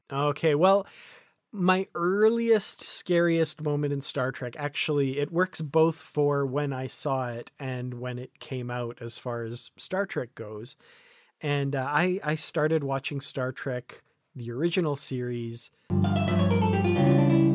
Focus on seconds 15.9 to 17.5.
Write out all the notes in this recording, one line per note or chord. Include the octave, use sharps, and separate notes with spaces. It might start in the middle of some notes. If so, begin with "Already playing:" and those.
Already playing: G2 D3 F3
F5
E5
G2 F3 E5
C#5
A#4
A4
G4
F4
C#2 C#3 E3 G3 G4
F4
D4
E4